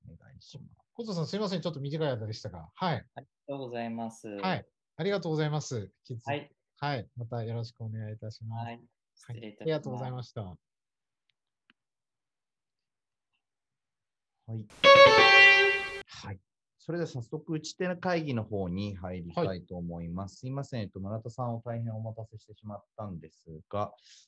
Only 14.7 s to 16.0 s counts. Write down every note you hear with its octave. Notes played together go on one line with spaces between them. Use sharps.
C#5
C#5
A4
G4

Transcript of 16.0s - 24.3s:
はい。それでは早速、打ち手会議の方に入りたいと思います。すいません、えっと、村田さんを大変お待たせしてしまったんですが、